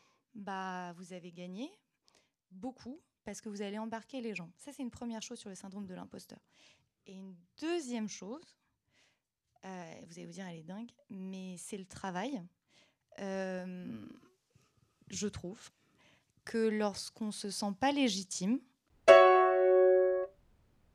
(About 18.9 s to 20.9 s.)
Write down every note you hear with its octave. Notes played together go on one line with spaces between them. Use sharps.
F#4 C#5 E5